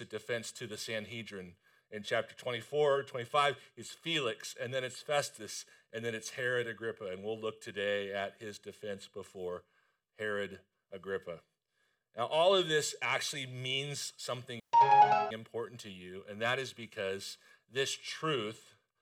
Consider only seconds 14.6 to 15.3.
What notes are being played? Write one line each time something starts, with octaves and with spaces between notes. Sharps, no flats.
A#5
C#3 G#5
G#5
G#3 F#5
E5